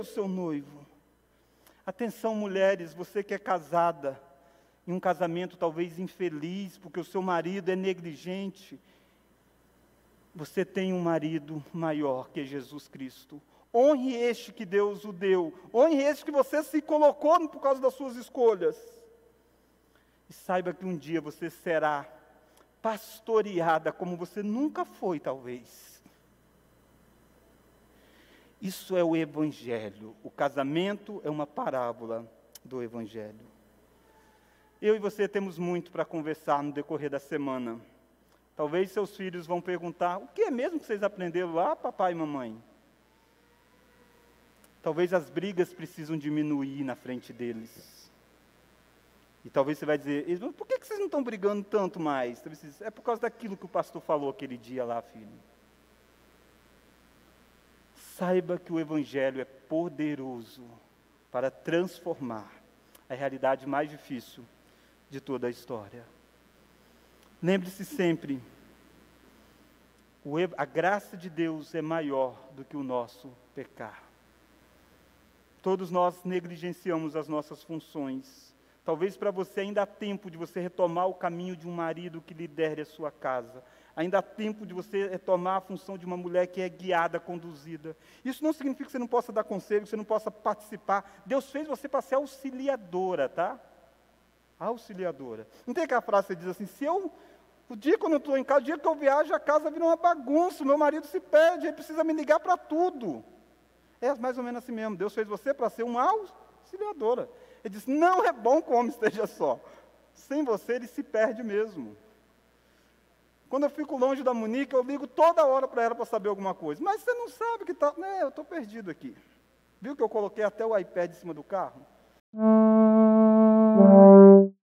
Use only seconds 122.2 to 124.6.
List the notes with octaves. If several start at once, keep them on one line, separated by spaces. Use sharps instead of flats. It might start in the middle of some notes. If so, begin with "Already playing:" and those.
A3
G3